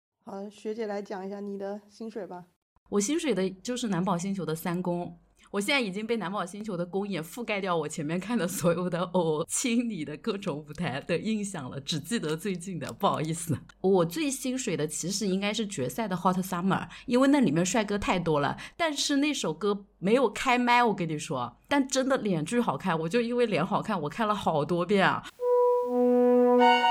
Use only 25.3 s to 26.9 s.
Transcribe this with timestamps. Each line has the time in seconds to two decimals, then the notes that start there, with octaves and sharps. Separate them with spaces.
25.41 B4
25.85 B3
26.59 F#5 A#5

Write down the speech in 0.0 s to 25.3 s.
好，学姐来讲一下你的薪水吧。我薪水的就是南宝星球的三公。我现在已经被南宝星球的公演覆盖掉我前面看的所有的偶清理的各种舞台的印象了，只记得最近的，不好意思。我最心水的其实应该是决赛的 Hot Summer，因为那里面帅哥太多了。但是那首歌没有开麦，我跟你说，但真的脸巨好看，我就因为脸好看，我看了好多遍啊。